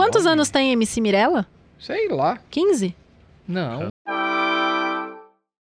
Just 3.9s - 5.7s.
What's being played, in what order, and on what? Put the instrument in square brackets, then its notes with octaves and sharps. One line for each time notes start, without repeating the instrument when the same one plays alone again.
[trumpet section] G3 C4 E4 A4 G5 D6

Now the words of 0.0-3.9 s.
Quantos anos tem MC Mirella? Sei lá. 15? Não.